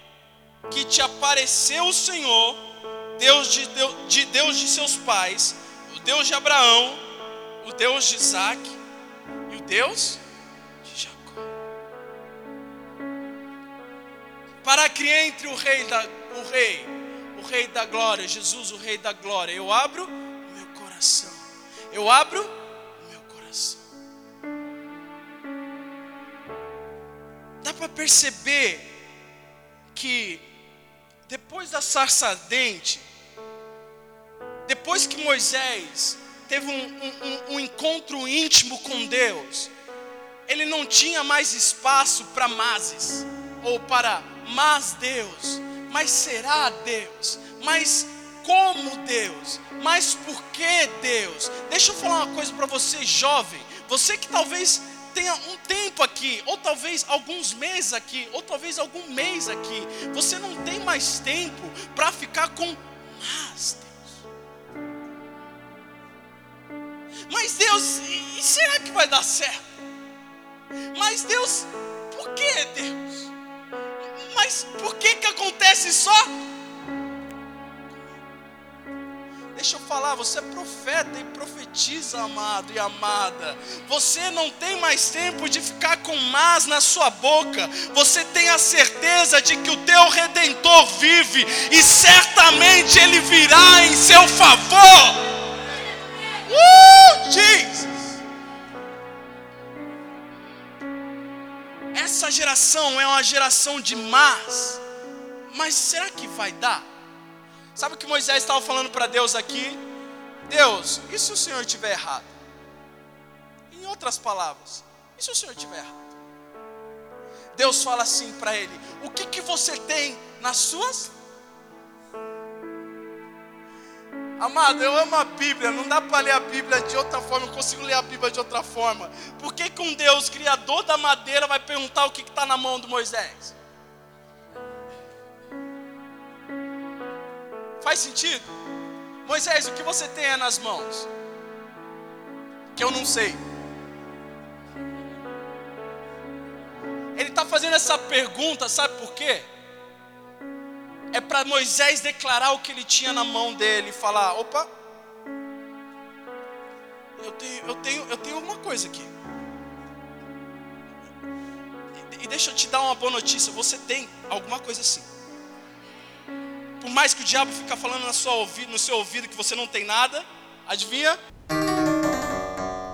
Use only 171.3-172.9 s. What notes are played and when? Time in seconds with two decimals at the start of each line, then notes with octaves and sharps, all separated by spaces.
171.50 D#3 G4
171.62 G4
171.68 F#4
171.77 D#3
171.86 D4
172.03 F#2 D4
172.13 C4
172.22 D4
172.30 F#2
172.58 F#2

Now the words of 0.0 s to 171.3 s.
que te apareceu o Senhor Deus de, Deus, de Deus de seus pais, o Deus de Abraão, o Deus de Isaac e o Deus de Jacó. Para que entre o rei da, o rei, o rei da glória, Jesus, o rei da glória, eu abro o meu coração. Eu abro Dá para perceber que depois da sarça ardente, depois que Moisés teve um, um, um encontro íntimo com Deus, ele não tinha mais espaço para mazes ou para mas Deus, mas será Deus, mas como Deus, mas por que Deus? Deixa eu falar uma coisa para você, jovem, você que talvez tenha um tempo aqui, ou talvez alguns meses aqui, ou talvez algum mês aqui, você não tem mais tempo para ficar com mas Deus. Mas Deus, e será que vai dar certo? Mas Deus, por que Deus? Mas por que que acontece só? Deixa eu falar, você é profeta e profetiza, amado e amada. Você não tem mais tempo de ficar com mas na sua boca. Você tem a certeza de que o teu redentor vive e certamente ele virá em seu favor. Uh, Jesus! Essa geração é uma geração de más. Mas será que vai dar? Sabe o que Moisés estava falando para Deus aqui? Deus, e se o Senhor estiver errado? Em outras palavras, e se o Senhor estiver errado? Deus fala assim para ele: O que, que você tem nas suas Amado, eu amo a Bíblia, não dá para ler a Bíblia de outra forma, eu consigo ler a Bíblia de outra forma. Por que, que um Deus, criador da madeira, vai perguntar o que está na mão do Moisés? Faz sentido? Moisés, o que você tem nas mãos? Que eu não sei. Ele está fazendo essa pergunta, sabe por quê? é para Moisés declarar o que ele tinha na mão dele e falar: opa, eu tenho, eu tenho, eu tenho alguma coisa aqui. E, e deixa eu te dar uma boa notícia: você tem alguma coisa assim. Por mais que o diabo fica falando no seu ouvido que você não tem nada, adivinha?